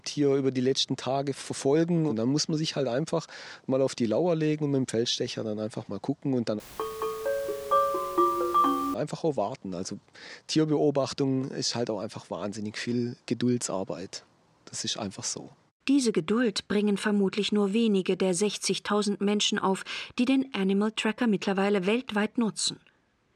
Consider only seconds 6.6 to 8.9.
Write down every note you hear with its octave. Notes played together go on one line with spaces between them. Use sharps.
A4 C#6
A4 C#6
C#5
G#4
C#5 D6
F#4
F4 D6
B4
D6
C#4 C#6